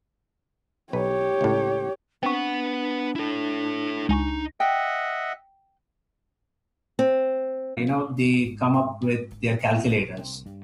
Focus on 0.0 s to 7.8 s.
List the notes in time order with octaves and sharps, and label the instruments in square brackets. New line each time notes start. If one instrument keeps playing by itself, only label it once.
[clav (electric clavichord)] B1 B4 [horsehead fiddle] G4 C#5
[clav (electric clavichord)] C#2 A2
[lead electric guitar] B3 F#5 [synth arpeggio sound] C4 C#6 [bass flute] D4
[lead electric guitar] E4 A4
[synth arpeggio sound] C#2 G#5 C#6 [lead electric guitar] D#4
[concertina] D#5 E5 F#5 [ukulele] G5
[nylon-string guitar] C4